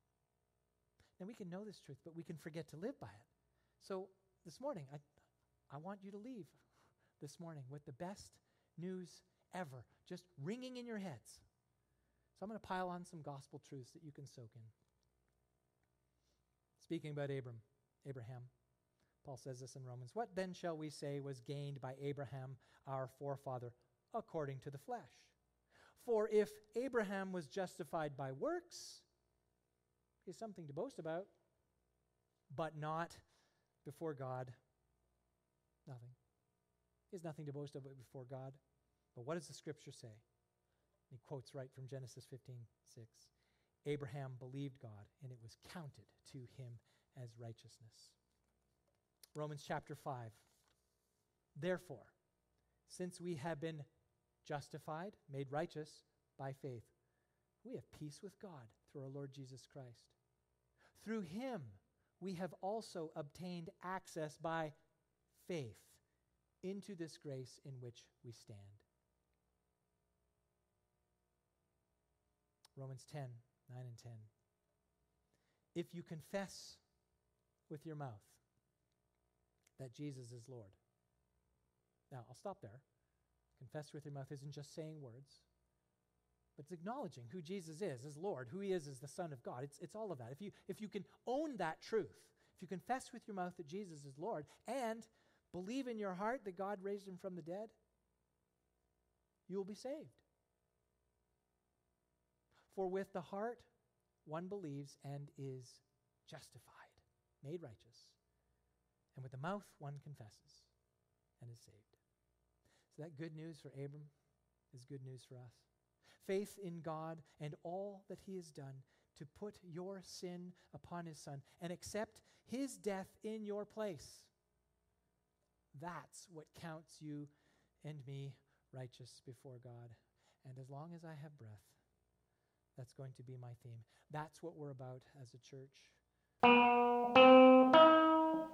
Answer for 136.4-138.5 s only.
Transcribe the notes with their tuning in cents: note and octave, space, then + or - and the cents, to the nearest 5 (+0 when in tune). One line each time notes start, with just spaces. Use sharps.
B3 -40
C4 -25
D#4 +45